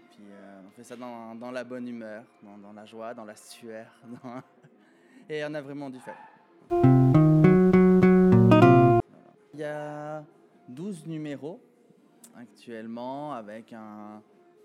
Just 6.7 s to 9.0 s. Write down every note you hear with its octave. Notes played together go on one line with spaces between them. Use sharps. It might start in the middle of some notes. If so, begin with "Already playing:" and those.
Already playing: F4
C3
D#3
F#3
F#3
F#3
A#2
D#4
C3 F4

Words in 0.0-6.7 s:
Puis euh, on fait ça dans, la bonne humeur, dans, la joie, dans la sueur. Et on a vraiment du. Voilà.